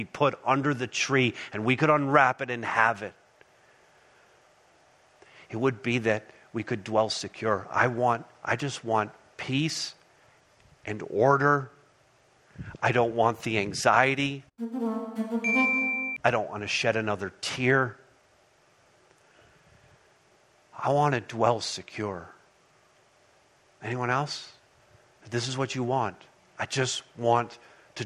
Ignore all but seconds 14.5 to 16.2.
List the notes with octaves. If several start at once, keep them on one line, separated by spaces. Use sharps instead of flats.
A#3
C4
A#3
A3
A3
A#3
A3 D7
C4